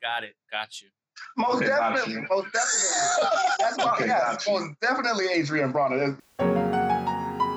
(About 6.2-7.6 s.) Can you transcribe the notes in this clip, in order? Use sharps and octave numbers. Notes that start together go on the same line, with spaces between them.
F2 C#3 F#3 A#3 C#5
F5
F#5
G#5
A#5
B5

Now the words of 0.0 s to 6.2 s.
got it, got you. Most Okay, definitely, you. most definitely. That's why, Okay, yes, most definitely Adrien Broner.